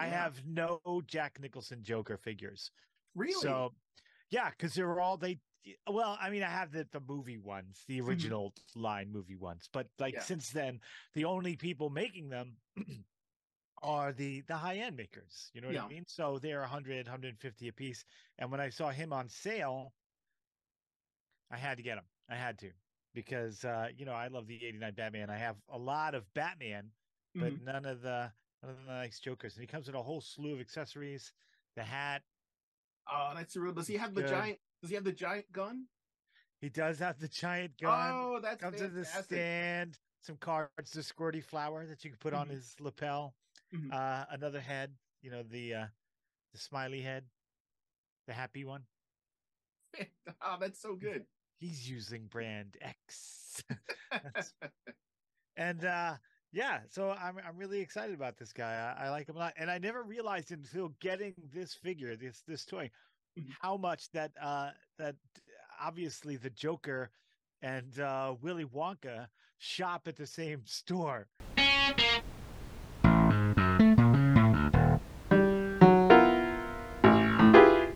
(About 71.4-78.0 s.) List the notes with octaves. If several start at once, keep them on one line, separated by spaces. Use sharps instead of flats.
C#4
A#3
A1
G#2
F#2
A3
A#2
C#3
A2
D2
D#1
G3
F#3
B3 E4 F4 A#4
A1
A2
E4 F4 G4 G#4 B4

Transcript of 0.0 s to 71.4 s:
I yeah. have no Jack Nicholson Joker figures. really So yeah, because they're all they well, I mean, I have the the movie ones, the original line movie ones, but like Mm-hmm. Yeah. since then, the only people making them are the the high end makers. You know what Yeah. I mean? So they're 100, 150 a piece. And when I saw him on sale, I had to get him. I had to because uh, you know I love the '89 Batman. I have a lot of Batman, but Mhm. none of the none of the nice Jokers. And he comes with a whole slew of accessories, the hat. Oh, that's real. Does he have the Good. giant? Does he have the giant gun? He does have the giant gun. Oh, that's comes with the stand, some cards, the squirty flower that you can put on Mhm. his lapel, Mhm. uh, another head, you know, the uh the smiley head, the happy one. oh, that's so good. He's using brand X. And uh yeah, so I'm I'm really excited about this guy. I, I like him a lot. And I never realized until getting this figure, this this toy. How much that uh that obviously the Joker and uh Willy Wonka shop at the same store.